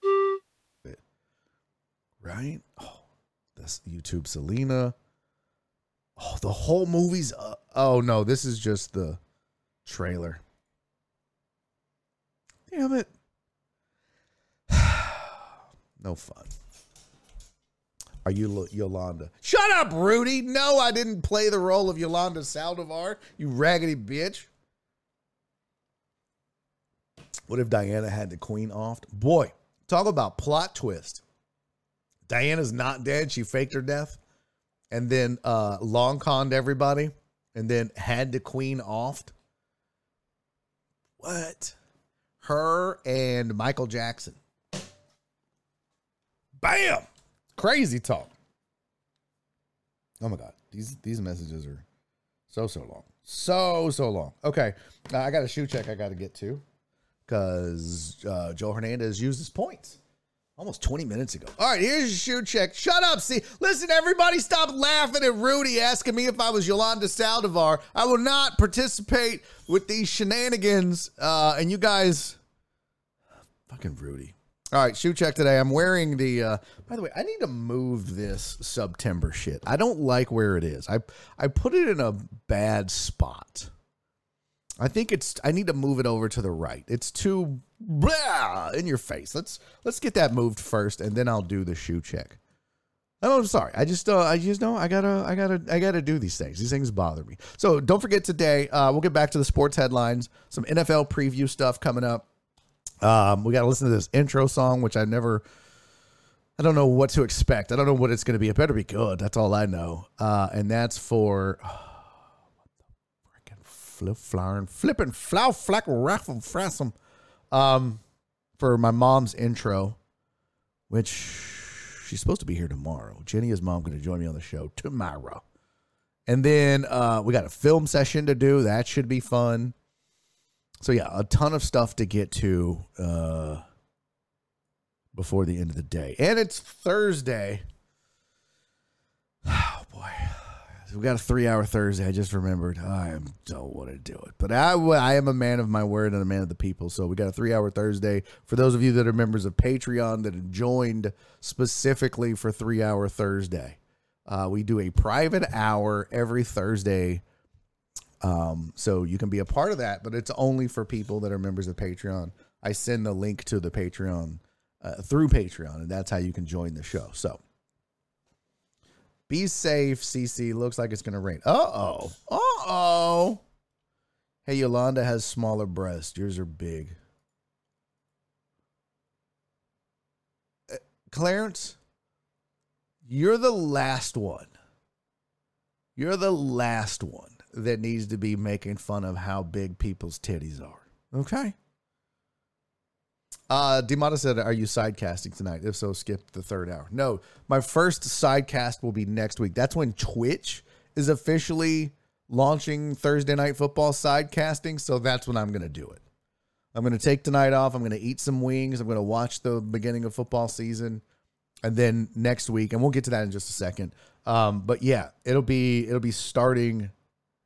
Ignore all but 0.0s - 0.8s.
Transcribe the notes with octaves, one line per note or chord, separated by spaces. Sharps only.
G4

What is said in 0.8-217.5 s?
it, right? Oh, that's YouTube Selena. Oh, the whole movie's. Uh, oh no, this is just the trailer. Damn it. no fun. Are you Yolanda? Shut up, Rudy. No, I didn't play the role of Yolanda Saldivar, you raggedy bitch. What if Diana had the queen offed? Boy, talk about plot twist. Diana's not dead. She faked her death and then uh, long conned everybody and then had the queen offed. What? Her and Michael Jackson. Bam! Crazy talk. Oh my god, these these messages are so so long, so so long. Okay, uh, I got a shoe check I got to get to because uh, Joe Hernandez used his points almost 20 minutes ago. All right, here's your shoe check. Shut up, see. Listen, everybody, stop laughing at Rudy asking me if I was Yolanda Saldivar. I will not participate with these shenanigans. Uh, and you guys, fucking Rudy. All right, shoe check today. I'm wearing the. Uh, by the way, I need to move this September shit. I don't like where it is. I I put it in a bad spot. I think it's. I need to move it over to the right. It's too blah in your face. Let's let's get that moved first, and then I'll do the shoe check. Oh, I'm sorry. I just, uh, I just know I gotta, I gotta, I gotta do these things. These things bother me. So don't forget today. Uh, we'll get back to the sports headlines. Some NFL preview stuff coming up. Um, we got to listen to this intro song, which I never, I don't know what to expect. I don't know what it's to be. It better be good. That's all I know. Uh, and that's for freaking flip flipping, flow, flack, raffle, frassum. Um, for my mom's intro, which she's supposed to be here tomorrow. Jenny is mom going to join me on the show tomorrow. And then uh, we got a film session to do. That should be fun. So yeah, a ton of stuff to get to uh, before the end of the day, and it's Thursday. Oh boy, we got a three-hour Thursday. I just remembered. I don't want to do it, but I, I am a man of my word and a man of the people. So we got a three-hour Thursday for those of you that are members of Patreon that have joined specifically for three-hour Thursday. Uh, we do a private hour every Thursday um, so you can be a part of that, but it's only for people that are members of Patreon. I send the link to the Patreon uh, through Patreon, and that's how you can join the show. So be safe, CC. Looks like it's going to rain. Uh oh. Uh oh. Hey, Yolanda has smaller breasts. Yours are big. Uh, Clarence, you're the last one. You're the last one that needs to be making fun of how big people's titties are. Okay. Uh, Demata said, "Are you sidecasting tonight? If so, skip the third hour." No, my first sidecast will be next week. That's when Twitch is officially launching Thursday night football sidecasting. So that's when I'm going to do it. I'm going to take tonight off. I'm going to eat some wings. I'm going to watch the beginning of football season, and then next week, and we'll get to that in just a second. Um, but yeah, it'll be it'll be starting